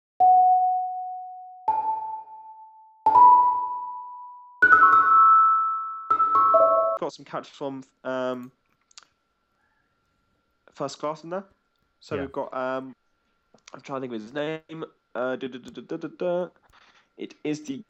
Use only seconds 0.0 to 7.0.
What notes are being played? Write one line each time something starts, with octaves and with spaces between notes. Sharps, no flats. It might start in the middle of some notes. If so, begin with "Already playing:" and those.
F#5
A5
A5
B5
F#6
E6
C#6
E6
E6
C#6
E5
C#5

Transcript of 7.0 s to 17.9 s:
got some characters from um, First Class in there. So Yeah. we've got um, I'm trying to think of his name. Uh, duh, duh, duh. It is the